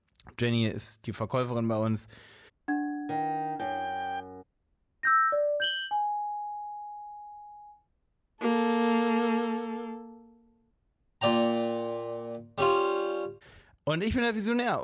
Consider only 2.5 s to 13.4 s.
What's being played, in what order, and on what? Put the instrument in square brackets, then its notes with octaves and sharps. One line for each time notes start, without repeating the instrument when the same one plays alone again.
[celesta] D4 F#5 G#6
[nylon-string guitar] D#3
[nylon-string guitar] F#2 [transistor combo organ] G5
[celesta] E6 G6 A#6
D5
G6 F#7 G7
G#5
[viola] A#3 A4
[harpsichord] A#2 D5 G5 A#5
G3 C#4 F4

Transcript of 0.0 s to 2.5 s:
Jenny ist die Verkäuferin bei uns.